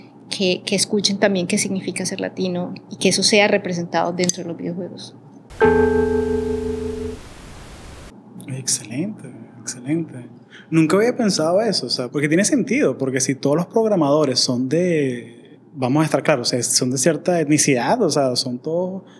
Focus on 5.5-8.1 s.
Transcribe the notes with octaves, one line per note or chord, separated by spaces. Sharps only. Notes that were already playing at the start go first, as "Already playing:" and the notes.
E2 B3 G#4 A4 G6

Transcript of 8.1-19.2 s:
Excelente, excelente. Nunca había pensado eso, o sea, porque tiene sentido, porque si todos los programadores son de, vamos a estar claros, son de cierta etnicidad, o sea, son todos